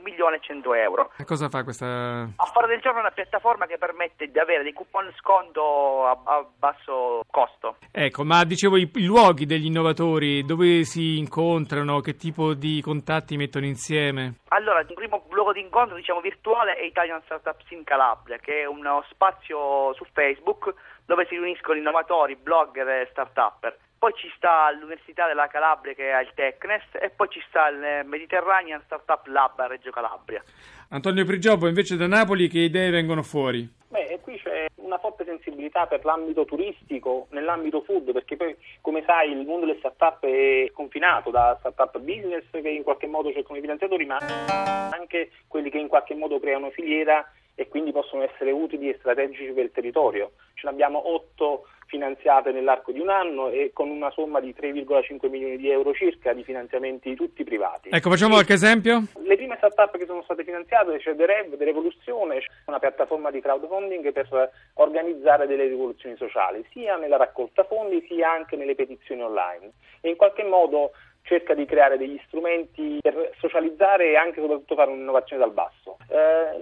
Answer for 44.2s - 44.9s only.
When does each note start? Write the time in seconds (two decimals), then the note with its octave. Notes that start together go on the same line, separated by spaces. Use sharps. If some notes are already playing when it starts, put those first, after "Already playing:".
Already playing: C#3 D4
44.29 A#3
44.48 G3
44.66 G3